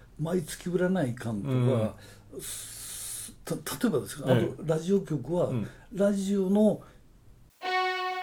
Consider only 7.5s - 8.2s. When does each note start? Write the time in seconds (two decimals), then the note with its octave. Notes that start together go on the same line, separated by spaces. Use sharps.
7.64 F#4